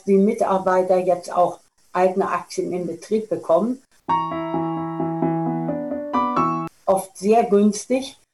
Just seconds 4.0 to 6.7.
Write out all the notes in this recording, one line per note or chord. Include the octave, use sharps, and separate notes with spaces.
E3 A#5 C#6
E4
E3
E4
E3
E3
B3
D4
D4
B3 B5 D6
E3 C#6 E6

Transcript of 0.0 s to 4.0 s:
die Mitarbeiter jetzt auch eigene Aktien im Betrieb bekommen,